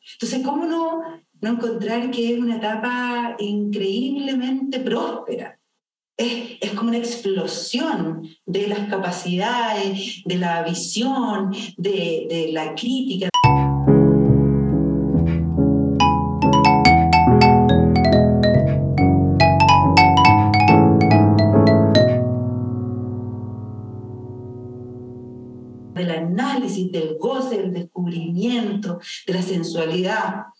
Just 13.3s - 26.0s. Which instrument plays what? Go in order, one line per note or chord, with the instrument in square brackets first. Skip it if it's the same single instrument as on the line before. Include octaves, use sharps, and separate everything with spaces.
[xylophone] B5
[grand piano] C#2 [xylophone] F#5 A5
[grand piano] C#3 E3 G#3
C#2
C#3 E3 G#3
E2
C#3 E3 G#3 C#4
[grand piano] E2 [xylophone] G#5 B5
[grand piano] C#3 E3 G#3 C#4 [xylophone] A5
[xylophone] B5
F#5 A5
[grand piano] E2 [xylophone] F#5
[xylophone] F#5 A5
[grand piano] B2 G#3
[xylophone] F#5 A5
[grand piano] E2 [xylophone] C#5
[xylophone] F#5
E5
[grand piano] B2 G#3 [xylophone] D#5
[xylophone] D#5
[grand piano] F#1 [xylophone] E5
[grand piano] F#2 C#3 E3 [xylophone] F#5
[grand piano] F#1 [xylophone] E5 G#5
[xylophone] A5
G#5 B5
[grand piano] F#2 C#3 E3
[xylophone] F#5 A5
B5
[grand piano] G#2 [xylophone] F#5 A5
[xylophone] F#5
G#5
[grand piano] E3 A3 C#4 G#4 [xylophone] F#5 A5
[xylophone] F#5
[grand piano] G#2 [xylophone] E5 G#5
[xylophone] E5
[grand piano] E3 A3 C#4 G#4
[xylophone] E5
[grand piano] B2 [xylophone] D#5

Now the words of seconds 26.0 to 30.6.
del análisis, del goce, del descubrimiento, de la sensualidad.